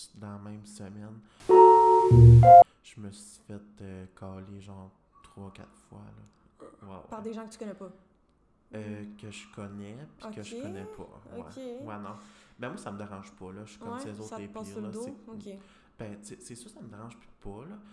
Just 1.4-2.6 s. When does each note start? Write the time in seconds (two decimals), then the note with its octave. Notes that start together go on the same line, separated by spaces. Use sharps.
1.49 F#4 A4 A#5
2.11 D2 A#2
2.43 C5 F5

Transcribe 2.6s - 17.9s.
je me suis fait euh, caler genre trois, quatre fois, là. Wow. Par des gens que tu connais pas? Euh, que je connais, puis que je connais pas. Ouais. ok. ouais, non. Ben moi, ça me dérange pas, là. Je suis comme ouais, ces autres ça te les passe pires, sur le là. dos? c'est- Ok. Ben, c'est sûr, ça me dérange plus pas, là.